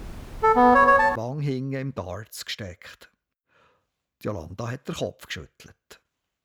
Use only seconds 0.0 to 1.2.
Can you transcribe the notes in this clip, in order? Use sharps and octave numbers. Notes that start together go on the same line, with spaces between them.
A4
B3
C#5
C#5
A5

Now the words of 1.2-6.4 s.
Wang hinten im Darts gesteckt. Die Jolanda hat den Kopf geschüttelt.